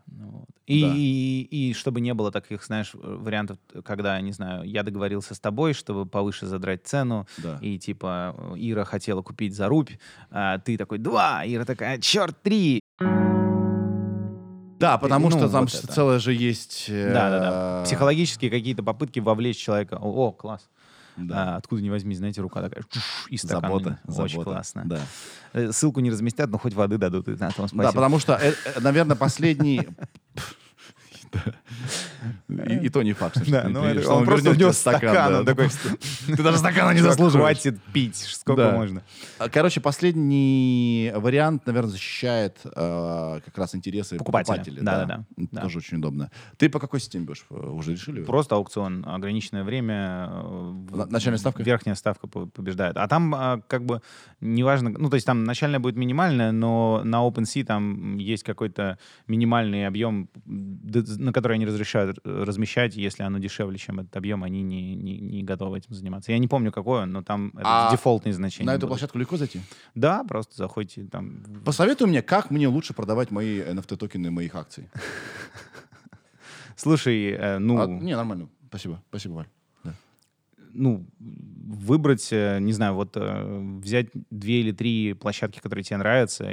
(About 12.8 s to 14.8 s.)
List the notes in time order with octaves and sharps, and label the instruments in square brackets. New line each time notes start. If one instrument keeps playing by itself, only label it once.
[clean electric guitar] G#2 F#3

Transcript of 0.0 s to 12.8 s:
Вот. И, Да. и, и чтобы не было таких, знаешь, вариантов, когда, не знаю, я договорился с тобой, чтобы повыше задрать цену, Да. и типа Ира хотела купить за рубь, а ты такой два, Ира такая, черт, три.